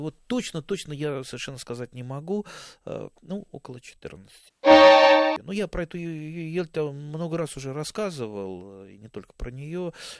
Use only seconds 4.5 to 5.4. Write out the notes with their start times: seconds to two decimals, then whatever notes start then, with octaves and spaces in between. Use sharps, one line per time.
4.67 D#4 C#5 G5 A5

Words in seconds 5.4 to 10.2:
Ну, я про эту ель много раз уже рассказывал, и не только про нее,